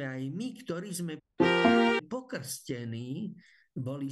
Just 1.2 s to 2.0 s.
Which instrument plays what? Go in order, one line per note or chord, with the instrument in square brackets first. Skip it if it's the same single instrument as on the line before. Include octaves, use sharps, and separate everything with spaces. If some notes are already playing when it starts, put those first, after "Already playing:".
[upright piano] F3 [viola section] G4 A#4
[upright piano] A#3 F4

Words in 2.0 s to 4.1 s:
pokrstení, boli